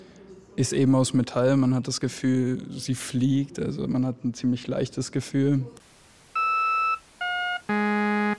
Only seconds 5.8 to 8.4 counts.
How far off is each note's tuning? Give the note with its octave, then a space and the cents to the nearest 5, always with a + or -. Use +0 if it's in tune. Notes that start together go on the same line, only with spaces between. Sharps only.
E6 -5
F5 +45
G#3 +5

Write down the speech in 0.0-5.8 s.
ist eben aus Metall. Man hat das Gefühl, sie fliegt. Also man hat ein ziemlich leichtes Gefühl.